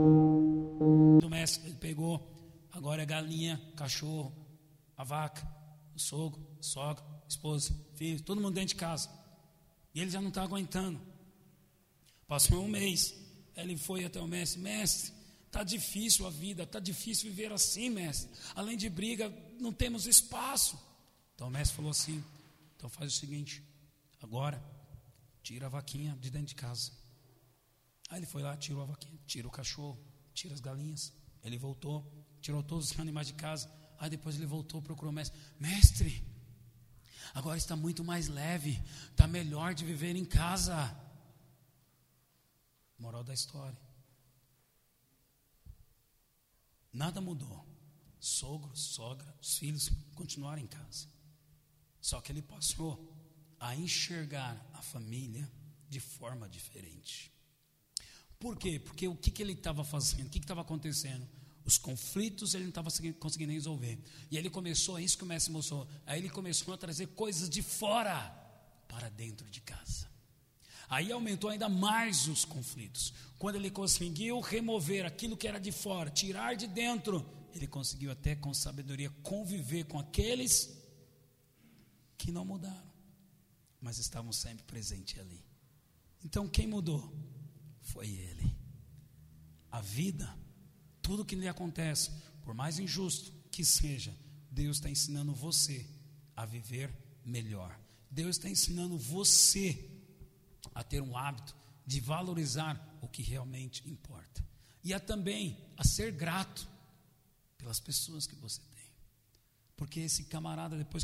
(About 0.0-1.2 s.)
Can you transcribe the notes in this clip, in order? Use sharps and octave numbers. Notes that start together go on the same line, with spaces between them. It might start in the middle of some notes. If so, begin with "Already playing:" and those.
Already playing: D#3
D#3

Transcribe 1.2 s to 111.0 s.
do mestre, ele pegou, agora é galinha, cachorro, a vaca, o sogro, sogra, esposa, filho, todo mundo dentro de casa. E ele já não está aguentando. Passou um mês. Ele foi até o mestre: Mestre, está difícil a vida, está difícil viver assim, mestre. Além de briga, não temos espaço. Então o mestre falou assim: Então faz o seguinte, agora tira a vaquinha de dentro de casa. Aí ele foi lá, tirou a vaquinha, tira o cachorro, tira as galinhas. Ele voltou, tirou todos os animais de casa. Aí depois ele voltou, procurou o mestre: Mestre, agora está muito mais leve, está melhor de viver em casa. Moral da história: nada mudou. Sogro, sogra, os filhos continuaram em casa. Só que ele passou a enxergar a família de forma diferente. Por quê? Porque o que, que ele estava fazendo? O que estava acontecendo? Os conflitos ele não estava conseguindo resolver. E ele começou, é isso que o mestre mostrou. Aí ele começou a trazer coisas de fora para dentro de casa. Aí aumentou ainda mais os conflitos. Quando ele conseguiu remover aquilo que era de fora, tirar de dentro, ele conseguiu até com sabedoria conviver com aqueles que não mudaram, mas estavam sempre presentes ali. Então quem mudou? foi ele. A vida, tudo que lhe acontece, por mais injusto que seja, Deus está ensinando você a viver melhor. Deus está ensinando você a ter um hábito de valorizar o que realmente importa. E a também a ser grato pelas pessoas que você tem. Porque esse camarada, depois